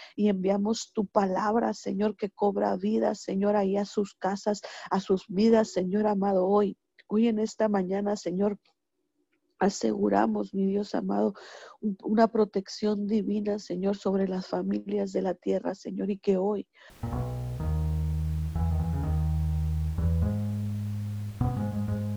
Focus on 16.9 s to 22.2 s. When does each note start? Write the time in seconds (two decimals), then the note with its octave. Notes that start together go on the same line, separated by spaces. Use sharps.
17.03 A#2
17.12 B1 B2
17.60 D#2 D#3
18.55 E2 E3
18.71 D#3
18.79 E2 E3
18.93 C#3
19.03 D#2 D#3
19.98 E2 E3
20.21 G#2 G#3
21.41 B2 B3
21.56 G#2 G#3
21.72 G#2 G#3
21.88 G#2 G#3